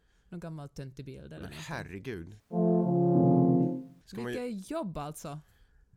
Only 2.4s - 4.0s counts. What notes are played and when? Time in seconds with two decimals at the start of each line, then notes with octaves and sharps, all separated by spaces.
2.52 F3 A3
2.83 C#3 F3
3.15 C3 D#3 A3 C4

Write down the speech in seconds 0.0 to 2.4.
Någon gammal töntig bild eller men något. herregud.